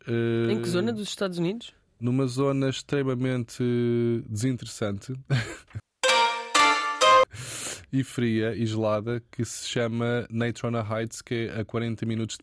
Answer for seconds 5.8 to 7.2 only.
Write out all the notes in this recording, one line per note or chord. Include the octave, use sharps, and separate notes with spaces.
C5
A#3 A#4 D5
D4 A4 D5 F5
C4 C5 D#5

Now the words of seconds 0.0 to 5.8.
uh, Em que zona dos Estados Unidos? numa zona extremamente desinteressante